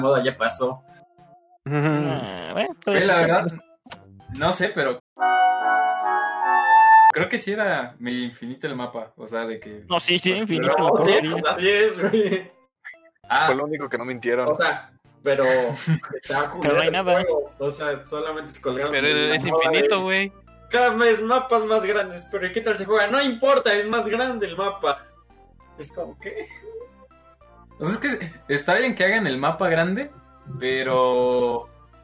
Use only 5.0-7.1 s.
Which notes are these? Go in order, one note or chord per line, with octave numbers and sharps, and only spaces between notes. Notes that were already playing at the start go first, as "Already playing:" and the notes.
C4 D#4 F#4 F#5
A3 C#4 E4 F#5
A3 D#4 F#4 G#5
C4 F#4 A5